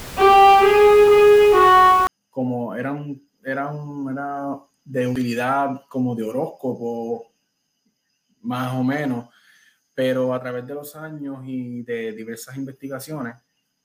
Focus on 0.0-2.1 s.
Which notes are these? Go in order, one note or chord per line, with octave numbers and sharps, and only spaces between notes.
G4
G#4
G#4
F#4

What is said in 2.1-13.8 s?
como, era, un, era, de utilidad como de horóscopo, más o menos. Pero a través de los años y de diversas investigaciones